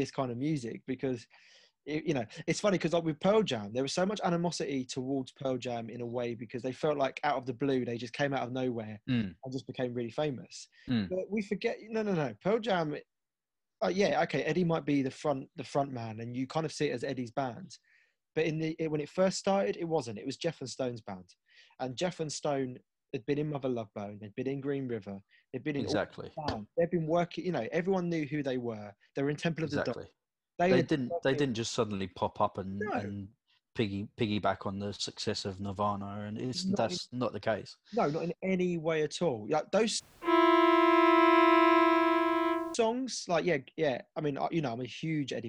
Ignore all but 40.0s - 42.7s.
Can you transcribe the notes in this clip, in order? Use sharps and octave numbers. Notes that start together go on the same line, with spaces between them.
E4 F4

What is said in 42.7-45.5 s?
songs, like yeah, yeah. I mean, you know, I'm a huge Eddie